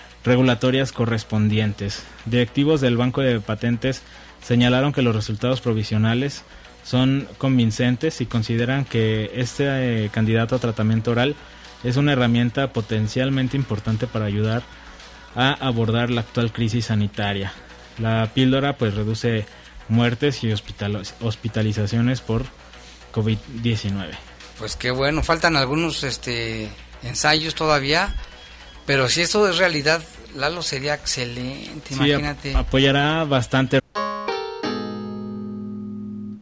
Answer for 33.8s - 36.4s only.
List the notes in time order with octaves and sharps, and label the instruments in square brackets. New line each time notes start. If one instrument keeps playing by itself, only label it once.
[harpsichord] G#3 C#5
[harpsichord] G4 A4 [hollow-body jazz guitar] A#4
[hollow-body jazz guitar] G#2 B2 D#4 [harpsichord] G#4 A4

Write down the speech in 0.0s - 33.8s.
regulatorias correspondientes. Directivos del Banco de Patentes señalaron que los resultados provisionales son convincentes y consideran que este eh, candidato a tratamiento oral es una herramienta potencialmente importante para ayudar a abordar la actual crisis sanitaria. La píldora pues reduce muertes y hospital- hospitalizaciones por COVID-19. Pues qué bueno, faltan algunos este ensayos todavía, Pero si esto es realidad, Lalo sería excelente, imagínate. apoyará bastante.